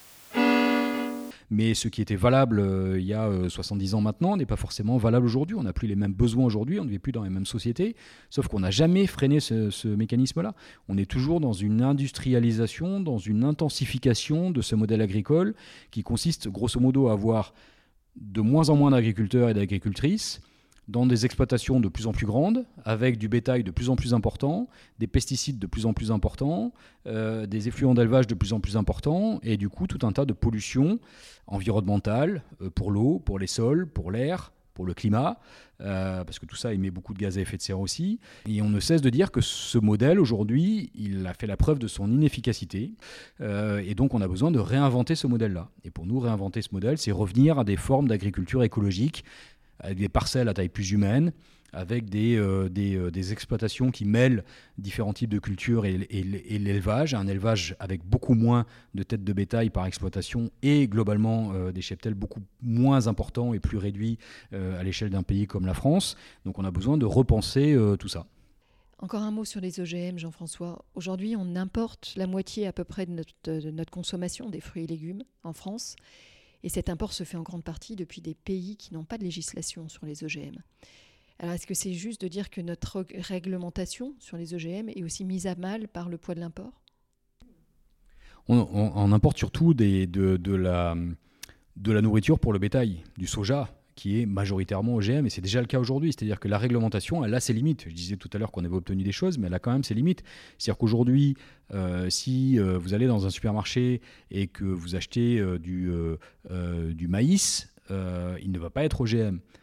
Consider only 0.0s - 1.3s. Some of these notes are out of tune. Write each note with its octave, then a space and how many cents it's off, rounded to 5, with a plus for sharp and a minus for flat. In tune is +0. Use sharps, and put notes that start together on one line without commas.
B3 -30 D4 -30 G#4 +0